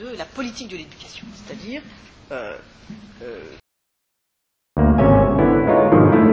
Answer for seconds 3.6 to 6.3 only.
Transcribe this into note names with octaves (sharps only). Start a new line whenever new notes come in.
D2 A#3
G#1 C3 C#4 C#5 E5 G#5
D3 B3 E4
G#3 D#4 F4 C#5
G#2 B2 D3 D#3 F3
A3 E4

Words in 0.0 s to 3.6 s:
la politique de l'éducation. C'est-à-dire. Euh,